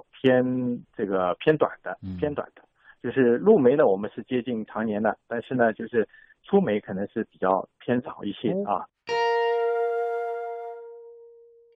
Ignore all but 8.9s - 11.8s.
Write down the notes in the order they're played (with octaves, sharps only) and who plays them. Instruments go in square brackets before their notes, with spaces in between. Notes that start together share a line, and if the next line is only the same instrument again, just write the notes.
[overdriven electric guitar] A#4 [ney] F5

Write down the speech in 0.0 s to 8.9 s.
偏这个偏短的，偏短的。就是入梅呢，我们是接近常年的，但是呢，就是出梅可能是比较偏早一些啊。